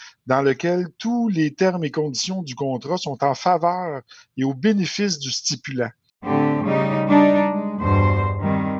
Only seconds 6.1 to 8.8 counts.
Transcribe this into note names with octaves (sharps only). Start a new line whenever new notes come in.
A2 D3 C4 G4
C#3 G3 D#4
G3 D4 D#4
G#3
E2 G2 B2 C5
D#3 G3 C4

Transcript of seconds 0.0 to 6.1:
dans lequel tous les termes et conditions du contrat sont en faveur et au bénéfice du stipulant.